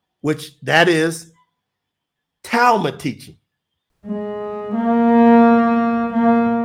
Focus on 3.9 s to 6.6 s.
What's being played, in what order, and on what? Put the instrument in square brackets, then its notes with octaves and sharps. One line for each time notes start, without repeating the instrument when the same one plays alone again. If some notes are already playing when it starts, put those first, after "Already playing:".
[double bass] G#3
A#3
A#3